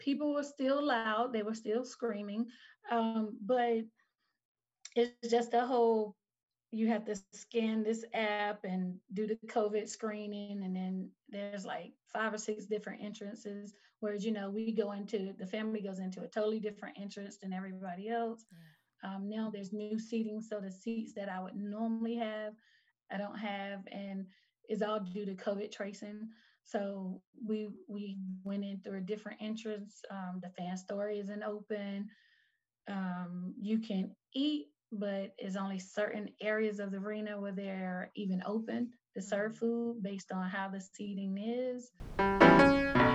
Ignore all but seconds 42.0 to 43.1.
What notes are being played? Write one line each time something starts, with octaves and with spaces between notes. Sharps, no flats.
G3
E3 F3 G3 B3 C#4 E4
C#4
A1 B2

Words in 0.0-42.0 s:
People were still loud. They were still screaming. Um, but it's just a whole. You have to scan this app and do the COVID screening, and then there's like five or six different entrances. Whereas you know we go into the family goes into a totally different entrance than everybody else. Um, now there's new seating, so the seats that I would normally have, I don't have, and it's all due to COVID tracing. So we we went in through a different entrance. Um, the fan story isn't open. Um, you can eat, but it's only certain areas of the arena where they're even open to serve Mhm. food based on how the seating is.